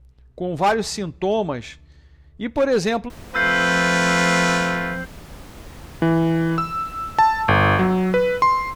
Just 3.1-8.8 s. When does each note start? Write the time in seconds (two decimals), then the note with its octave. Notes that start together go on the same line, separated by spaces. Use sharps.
3.35 F3 A3 C4 F4 B4 E6 G6 C7
6.02 E3
6.58 E6
7.19 A5
7.48 G1
7.79 F#3
8.14 B4
8.42 C6